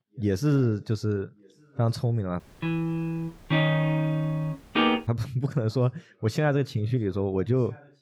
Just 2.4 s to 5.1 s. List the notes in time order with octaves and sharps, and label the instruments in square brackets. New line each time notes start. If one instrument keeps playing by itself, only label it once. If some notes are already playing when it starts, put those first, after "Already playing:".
[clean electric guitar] E3
D#3 C#4 D#4
A#3 B3 D#4 G4 G#4 A#4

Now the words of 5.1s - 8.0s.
他不不可能说，我现在这个情绪里说我就